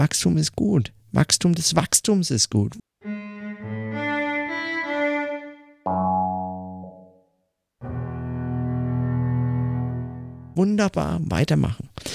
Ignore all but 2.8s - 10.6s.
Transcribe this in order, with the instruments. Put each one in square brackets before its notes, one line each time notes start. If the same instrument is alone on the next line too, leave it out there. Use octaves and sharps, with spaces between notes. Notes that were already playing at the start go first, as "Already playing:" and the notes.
[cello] G#3
A2
D4
E4
D4
[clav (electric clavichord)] F#2
[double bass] E2 B2